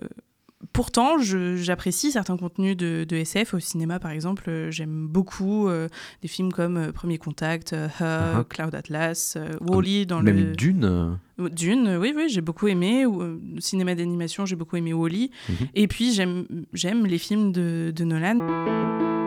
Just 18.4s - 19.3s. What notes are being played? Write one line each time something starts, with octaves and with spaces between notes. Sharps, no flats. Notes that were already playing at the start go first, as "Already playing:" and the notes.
Already playing: E3
E4
A3
A3
E4